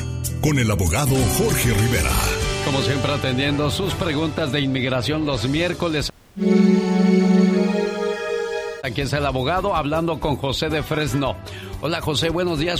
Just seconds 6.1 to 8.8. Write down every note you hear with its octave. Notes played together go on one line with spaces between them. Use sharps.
F#3 G#3 F#4 A4 C#7
G#4 A#4 D#5 G#5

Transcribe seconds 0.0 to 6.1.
con el abogado Jorge Rivera. Como siempre, atendiendo sus preguntas de inmigración los miércoles.